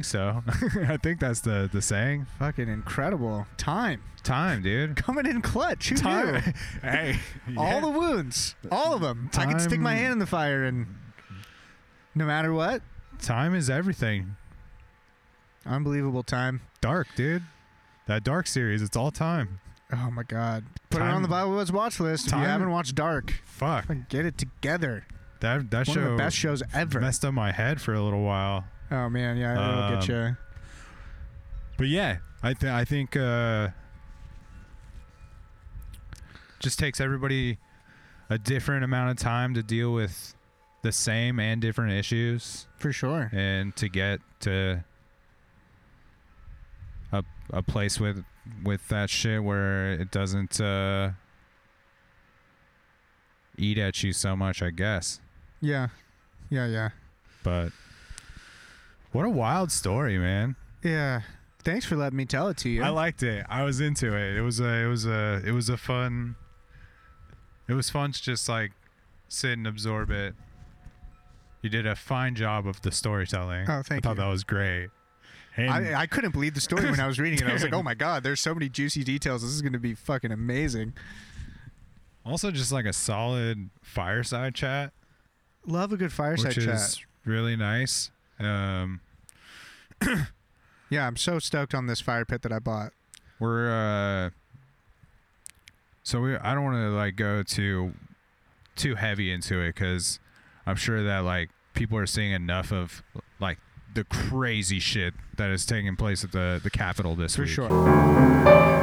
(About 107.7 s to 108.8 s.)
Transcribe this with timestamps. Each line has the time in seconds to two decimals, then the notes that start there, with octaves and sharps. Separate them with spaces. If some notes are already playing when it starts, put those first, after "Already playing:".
Already playing: E1 E3
107.86 D2
108.16 C3
108.45 A1 D5